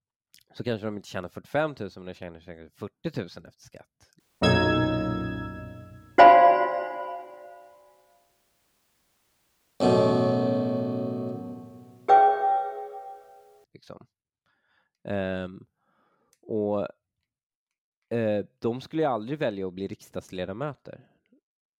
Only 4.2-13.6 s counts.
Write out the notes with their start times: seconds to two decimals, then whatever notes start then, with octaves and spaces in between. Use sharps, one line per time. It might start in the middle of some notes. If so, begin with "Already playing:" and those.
4.41 B1 F#2 A#2 D#4 E6 G#6
6.18 F#4 C5 D5 F5 G#5 B5
9.80 A1 F#2 B2
12.08 G#4 B4 C#5 E5 G5 D6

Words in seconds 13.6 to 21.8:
Liksom. Um, och uh, de skulle ju aldrig välja att bli riksdagsledamöter